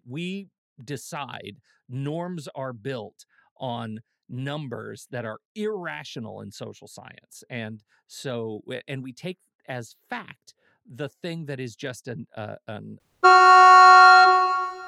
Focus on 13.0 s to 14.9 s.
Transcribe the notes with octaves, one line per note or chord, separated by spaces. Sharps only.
F#4 F6